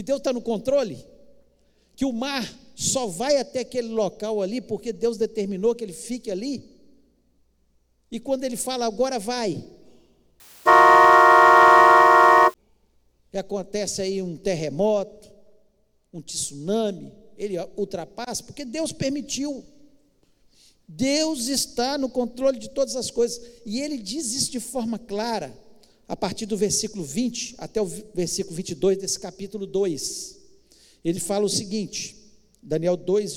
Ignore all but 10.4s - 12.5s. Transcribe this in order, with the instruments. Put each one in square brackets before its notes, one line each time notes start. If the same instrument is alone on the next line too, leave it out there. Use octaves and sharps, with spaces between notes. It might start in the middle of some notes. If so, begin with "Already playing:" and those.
[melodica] F4 F#4 A#4 D#5